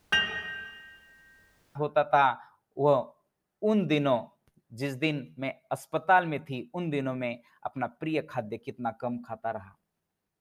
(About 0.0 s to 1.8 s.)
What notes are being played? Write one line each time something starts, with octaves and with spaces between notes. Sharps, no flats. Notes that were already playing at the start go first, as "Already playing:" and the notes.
G6 A#6 F7